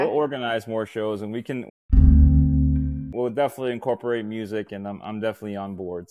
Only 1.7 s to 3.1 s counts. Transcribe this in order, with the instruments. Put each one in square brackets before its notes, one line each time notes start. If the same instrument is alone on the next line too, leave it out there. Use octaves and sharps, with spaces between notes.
[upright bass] D2 C4